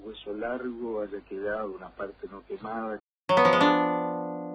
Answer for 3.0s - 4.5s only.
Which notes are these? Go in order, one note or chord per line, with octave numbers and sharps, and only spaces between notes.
F#3
B3
F3
G#3
D4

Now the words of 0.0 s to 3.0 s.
hueso largo haya quedado una parte no quemada